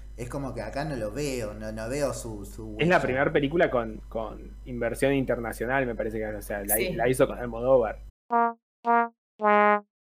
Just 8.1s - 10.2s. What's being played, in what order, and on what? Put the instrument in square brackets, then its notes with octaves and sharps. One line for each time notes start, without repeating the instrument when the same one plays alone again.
[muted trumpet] A#3
A#3
G#3